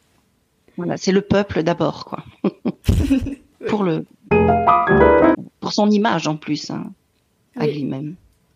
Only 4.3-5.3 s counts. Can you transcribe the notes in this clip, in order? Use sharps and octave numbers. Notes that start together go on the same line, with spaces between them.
F1 G#4 D#7
F5
F5 B5 D6 D#6
D2 G3 G4 G#6
D4 E4 G#4 A#4 B4
C4 D#4 E4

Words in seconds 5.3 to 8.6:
pour son image en plus, hein, à lui-même.